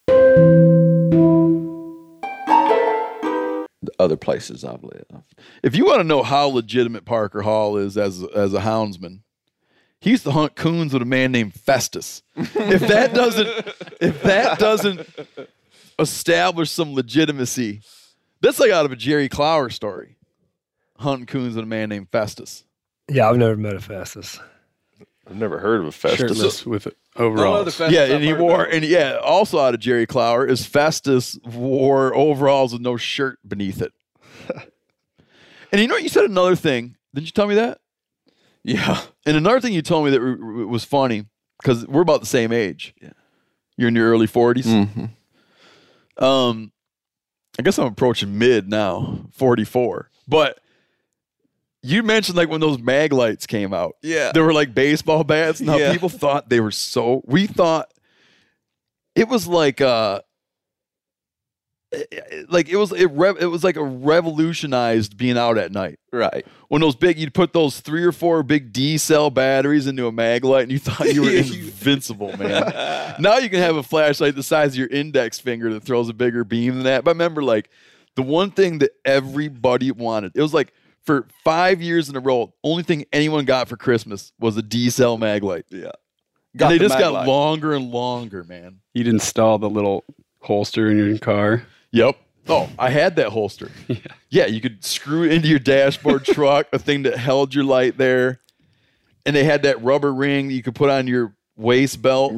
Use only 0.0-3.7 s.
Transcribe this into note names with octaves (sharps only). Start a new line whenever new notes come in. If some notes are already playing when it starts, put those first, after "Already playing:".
C5
E3
E4
G5
D#4 C#5 A5 A#5
A4 A#4 C5 E5
F5
D#4 G4 B4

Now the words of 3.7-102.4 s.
the other places I've lived. If you want to know how legitimate Parker Hall is as as a houndsman, he used to hunt coons with a man named Festus. if that doesn't if that doesn't establish some legitimacy, that's like out of a Jerry Clower story. Hunting coons with a man named Festus. Yeah, I've never met a Festus. I've never heard of a Festus. Shirtless with overalls. Yeah, and he wore and yeah, also out of Jerry Clower is Festus wore overalls with no shirt beneath it. and you know, what? you said another thing. Didn't you tell me that? Yeah. And another thing you told me that r- r- was funny because we're about the same age. Yeah. You're in your early 40s. Mm-hmm. Um, I guess I'm approaching mid now, 44. But you mentioned like when those mag lights came out. Yeah. They were like baseball bats. Now Yeah. people thought they were so. We thought it was like uh Eh, eh, like it was it, rev- it was like a revolutionized being out at night. Right. When those big, you'd put those three or four big D cell batteries into a mag light, and you thought you were invincible, man. now you can have a flashlight the size of your index finger that throws a bigger beam than that. But remember, like the one thing that everybody wanted, it was like for five years in a row, only thing anyone got for Christmas was a D cell mag light. Yeah. and they the just got light. longer and longer, man. You'd install the little holster in your car. Yep. Oh, I had that holster. Yeah. yeah, you could screw it into your dashboard truck, a thing that held your light there. And they had that rubber ring that you could put on your waist belt.